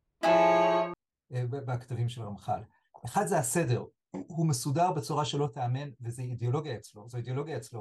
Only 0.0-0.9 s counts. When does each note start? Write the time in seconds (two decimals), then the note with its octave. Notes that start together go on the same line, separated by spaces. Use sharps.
0.23 F3 E4 G#4 A4 C#5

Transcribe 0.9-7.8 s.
בכתבים של רמח"ל. אחד זה הסדר, הוא מסודר בצורה שלא תאמן, וזה אידיאולוגיה אצלו, זו אידיאולוגיה אצלו.